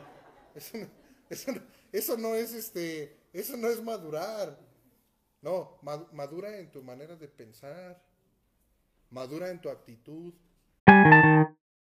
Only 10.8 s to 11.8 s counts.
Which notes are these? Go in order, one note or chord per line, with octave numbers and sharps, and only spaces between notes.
G3 G#5
D#3
A5
D#3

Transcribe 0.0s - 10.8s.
Eso no, eso no, es este, eso no es madurar. No, madura en tu manera de pensar, madura en tu actitud,